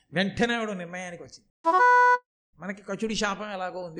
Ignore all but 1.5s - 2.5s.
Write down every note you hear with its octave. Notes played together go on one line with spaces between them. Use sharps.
E4
F#4
B4